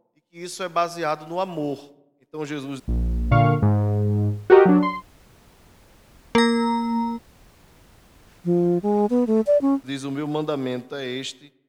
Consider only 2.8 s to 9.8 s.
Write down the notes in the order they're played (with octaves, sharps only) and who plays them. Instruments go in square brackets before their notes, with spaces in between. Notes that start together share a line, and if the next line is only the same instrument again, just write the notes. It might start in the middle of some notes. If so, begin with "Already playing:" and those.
[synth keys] A#1
A#2 D3 F5 C#6
G#2
F#4 G4 A#4 D#5
F#3 D4
C6
[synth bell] A#3 A#5
[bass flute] F3
G#3
B3
A3
D5
C#4